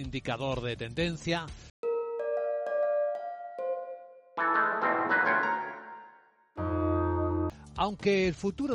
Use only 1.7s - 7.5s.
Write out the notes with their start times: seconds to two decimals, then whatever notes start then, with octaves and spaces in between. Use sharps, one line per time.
1.83 A#4
2.19 D5
2.37 F5
2.67 D5
2.83 F5
3.15 F5
3.59 C5
4.37 E3 A4
4.54 G#3 A3
4.82 E2 G#2 B2 C4
5.09 F#3 A#3 B4
5.25 D2 F4 C#5 G5
5.43 A#5
6.57 F2 D#4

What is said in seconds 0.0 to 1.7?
indicador de tendencia,